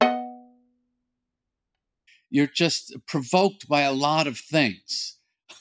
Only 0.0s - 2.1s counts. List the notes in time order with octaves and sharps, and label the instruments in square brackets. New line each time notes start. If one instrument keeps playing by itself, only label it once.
[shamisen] B3 D#5 F#5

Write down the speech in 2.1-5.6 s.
you're just provoked by a lot of things,